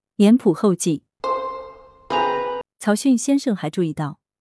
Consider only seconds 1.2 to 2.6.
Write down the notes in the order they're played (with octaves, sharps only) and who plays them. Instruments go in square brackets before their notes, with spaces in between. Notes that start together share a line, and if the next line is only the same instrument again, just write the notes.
[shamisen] C5
[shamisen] C4 G#4 [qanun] B4 A#5